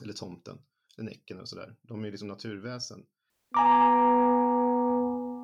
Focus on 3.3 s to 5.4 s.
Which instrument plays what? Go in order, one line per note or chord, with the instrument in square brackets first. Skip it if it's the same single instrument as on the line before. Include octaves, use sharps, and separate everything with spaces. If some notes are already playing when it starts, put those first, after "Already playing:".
[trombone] B3 [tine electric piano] G#5 A#5 D6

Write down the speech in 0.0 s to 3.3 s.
Eller tomten, eller Näcken och sådär. De är liksom naturväsen.